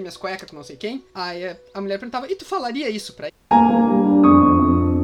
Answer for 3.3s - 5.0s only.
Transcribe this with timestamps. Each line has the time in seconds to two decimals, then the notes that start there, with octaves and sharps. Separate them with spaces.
3.51 A#3 G#5 A#5
3.69 A#3
3.87 G3
4.06 D4
4.23 F2 C#6 D#6
4.42 F2
4.59 F2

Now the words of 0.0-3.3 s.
minhas cuecas com não sei quem, aí a- mulher perguntava, e tu falaria isso pra